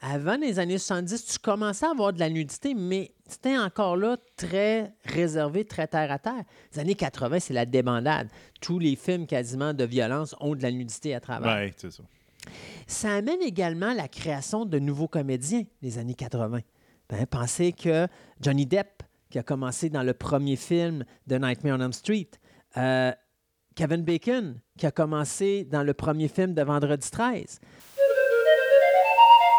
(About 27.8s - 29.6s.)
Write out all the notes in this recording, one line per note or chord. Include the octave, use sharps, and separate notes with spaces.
C#5
A#4
C5
A#4
D#5
C5
C#5
F5
F#5
A5
A#5
A#5
F5